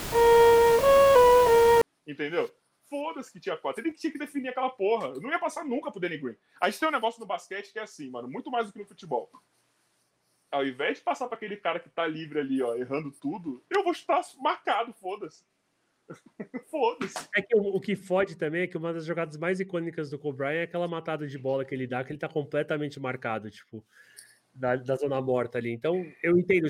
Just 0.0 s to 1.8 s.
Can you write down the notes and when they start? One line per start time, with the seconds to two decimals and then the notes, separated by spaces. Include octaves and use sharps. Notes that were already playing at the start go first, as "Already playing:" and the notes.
0.14 A#4
0.81 C#5
1.15 B4
1.49 A#4